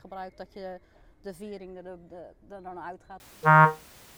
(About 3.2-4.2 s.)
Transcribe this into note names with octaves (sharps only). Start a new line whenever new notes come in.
D#3